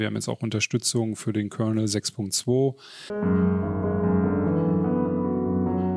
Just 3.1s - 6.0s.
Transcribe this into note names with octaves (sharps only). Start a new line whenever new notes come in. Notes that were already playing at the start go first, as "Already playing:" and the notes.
Already playing: G#3
F#2
F#2
G#1
G#3
F#2
D3
E3
F#2
B3
B3
F#4
F#2
F#3